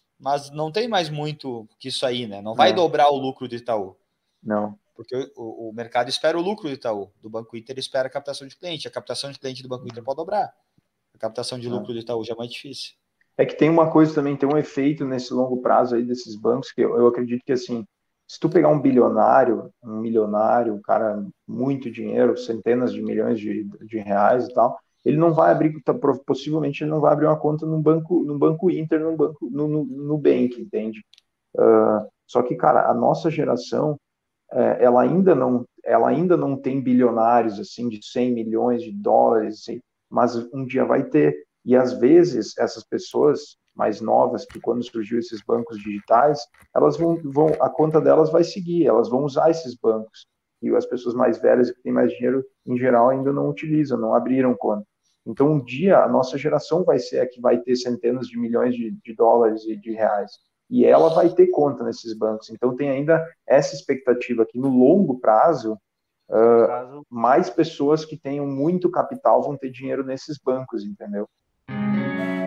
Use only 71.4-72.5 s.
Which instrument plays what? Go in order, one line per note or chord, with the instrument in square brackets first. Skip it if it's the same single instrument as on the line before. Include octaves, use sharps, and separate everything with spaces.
[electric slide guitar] C3 G#3
F#3 C#4
[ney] E5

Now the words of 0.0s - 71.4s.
mas não tem mais muito que isso aí, né? Não vai não. dobrar o lucro do Itaú. Não. Porque o, o, mercado espera o lucro do Itaú, do Banco Inter espera a captação de cliente. A captação de cliente do Banco Inter pode dobrar. Captação de lucro do Itaú já é mais difícil. É que tem uma coisa também, tem um efeito nesse longo prazo aí desses bancos, que eu, eu acredito que assim, se tu pegar um bilionário, um milionário, um cara muito dinheiro, centenas de milhões de, de reais e tal, ele não vai abrir, tá, possivelmente ele não vai abrir uma conta no banco, no banco Inter, no banco, no, no, no Bank, entende? Uh, só que, cara, a nossa geração, é, ela ainda não, ela ainda não tem bilionários assim de 100 milhões de dólares, assim, mas um dia vai ter. E às vezes essas pessoas mais novas, que quando surgiu esses bancos digitais, elas vão, vão, a conta delas vai seguir, elas vão usar esses bancos. E as pessoas mais velhas que têm mais dinheiro, em geral, ainda não utilizam, não abriram conta. Então, um dia, a nossa geração vai ser a que vai ter centenas de milhões de, de dólares e de reais. E ela vai ter conta nesses bancos. Então, tem ainda essa expectativa que, no longo prazo, uh, mais pessoas que tenham muito capital vão ter dinheiro nesses bancos, entendeu?